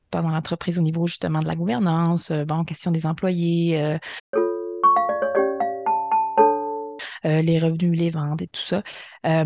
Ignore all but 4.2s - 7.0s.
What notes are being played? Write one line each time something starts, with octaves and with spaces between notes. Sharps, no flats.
F4 A4 C#5
C#6
F5
D5
C#5
C#4 G4 C#5 D5
F5
A5
A5
D4 A4 C#5 A5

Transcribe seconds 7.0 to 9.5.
les revenus, les ventes et tout ça.